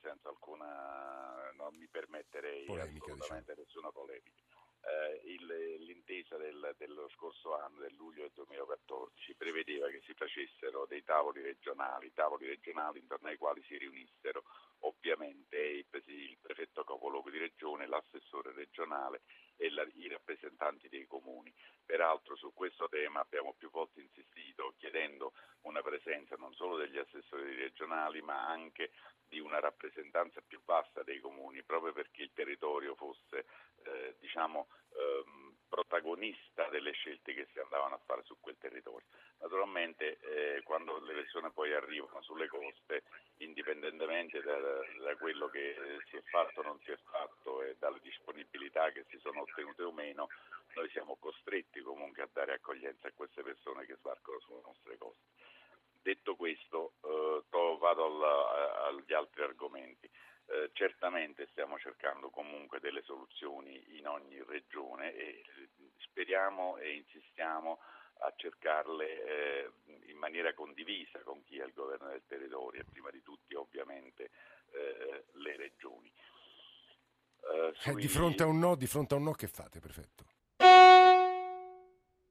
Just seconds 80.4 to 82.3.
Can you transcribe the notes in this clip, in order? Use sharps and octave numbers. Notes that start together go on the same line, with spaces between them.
F#4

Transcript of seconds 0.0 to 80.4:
senza alcuna, non mi permetterei polemica, assolutamente diciamo. nessuna polemica. Eh, il, l'intesa del, dello scorso anno, del luglio del 2014, prevedeva che si facessero dei tavoli regionali, tavoli regionali intorno ai quali si riunissero ovviamente il, il prefetto capoluogo di regione, l'assessore regionale e la, i rappresentanti dei comuni. Peraltro su questo tema abbiamo più volte insistito chiedendo una presenza non solo degli assessori regionali ma anche di una rappresentanza più vasta dei comuni proprio perché il territorio fosse eh, diciamo, ehm, protagonista delle scelte che si andavano a fare su quel territorio. Naturalmente eh, quando le persone poi arrivano sulle coste, indipendentemente da, da quello che si è fatto o non si è fatto e dalle disponibilità che si sono ottenute o meno, noi siamo costretti comunque a dare accoglienza a queste persone che sbarcano sulle nostre coste. Detto questo, eh, vado al, agli altri argomenti. Eh, certamente stiamo cercando comunque delle soluzioni in ogni regione e speriamo e insistiamo a cercarle eh, in maniera condivisa con chi è il governo del territorio e prima di tutti ovviamente eh, le regioni. Eh, sui... di fronte a un no, di fronte a un no che fate, prefetto?